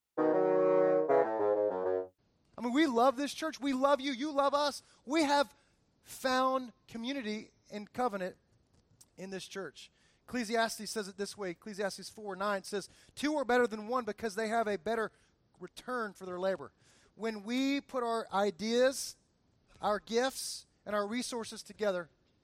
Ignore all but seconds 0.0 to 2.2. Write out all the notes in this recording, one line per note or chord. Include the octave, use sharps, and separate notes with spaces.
B2 D#3
D#3 F#3
C#3 E3
A2
G#2
G#2
F#2
F#2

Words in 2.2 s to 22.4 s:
I mean, we love this church. We love you. You love us. We have found community and covenant in this church. Ecclesiastes says it this way Ecclesiastes 4 9 says, Two are better than one because they have a better return for their labor. When we put our ideas, our gifts, and our resources together,